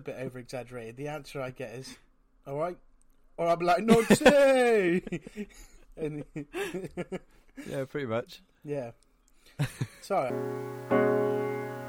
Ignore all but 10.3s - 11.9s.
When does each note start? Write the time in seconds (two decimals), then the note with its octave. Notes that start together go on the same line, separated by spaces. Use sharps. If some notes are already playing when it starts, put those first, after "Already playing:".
Already playing: B2 G#3 C#4 F#4
10.90 B2 G#3 C#4 F#4